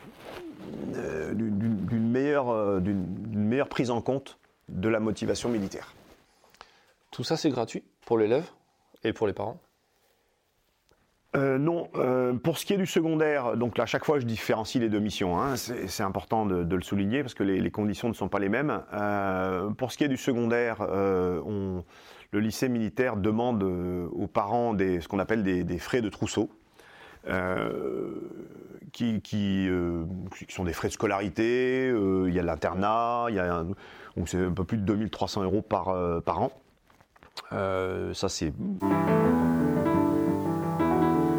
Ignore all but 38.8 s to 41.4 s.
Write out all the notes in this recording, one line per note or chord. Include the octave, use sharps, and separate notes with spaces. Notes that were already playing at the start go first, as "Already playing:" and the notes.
Already playing: G2 E4
E3 E4
E3 A3
E2 B3
E2
D3
G2 D4
E4
G2 D4
D3
G2
E3
E3
E2 E4
F#4
E2
E4
D3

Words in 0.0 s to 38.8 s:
euh, d'une meilleure, meilleure prise en compte de la motivation militaire. Tout ça, c'est gratuit pour l'élève et pour les parents? Non, pour ce qui est du secondaire, donc là, à chaque fois je différencie les deux missions, hein, c'est important de, le souligner parce que les, conditions ne sont pas les mêmes. pour ce qui est du secondaire, on, le lycée militaire demande euh, aux parents ce qu'on appelle des, frais de trousseau. Euh, qui, euh, qui, sont des frais de scolarité, il y a l'internat, c'est un peu plus de 2300 euros par, an. ça c'est